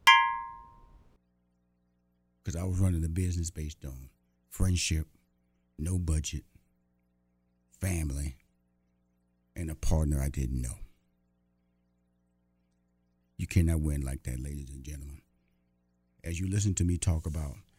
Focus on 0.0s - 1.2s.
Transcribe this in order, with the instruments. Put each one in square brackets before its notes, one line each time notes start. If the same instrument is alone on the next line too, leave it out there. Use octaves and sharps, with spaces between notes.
[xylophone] A#5 C6 G#6 B6 C7 D7